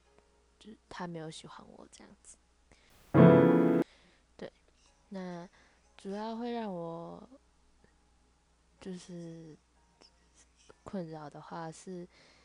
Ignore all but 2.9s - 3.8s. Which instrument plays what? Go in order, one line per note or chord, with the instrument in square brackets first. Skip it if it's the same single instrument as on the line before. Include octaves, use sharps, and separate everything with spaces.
[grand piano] C#3 E3 F3 A3 B3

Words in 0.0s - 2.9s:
就他没有喜欢我这样子，